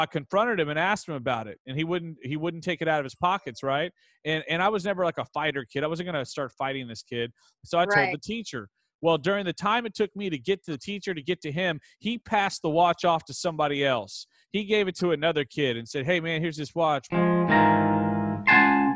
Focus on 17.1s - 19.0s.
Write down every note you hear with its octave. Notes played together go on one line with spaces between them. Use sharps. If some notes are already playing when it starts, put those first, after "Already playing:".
F3 G#3
G#2 D#3 E3 F4 A#5
C#2 F#5 G#5 A5 C6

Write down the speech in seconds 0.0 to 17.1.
i confronted him and asked him about it and he wouldn't he wouldn't take it out of his pockets right? And and i was never like a fighter kid. I wasn't going to start fighting this kid. So i told the teacher well, during the time it took me to get to the teacher to get to him, he passed the watch off to somebody else. He gave it to another kid and said, "Hey, man, here's this watch,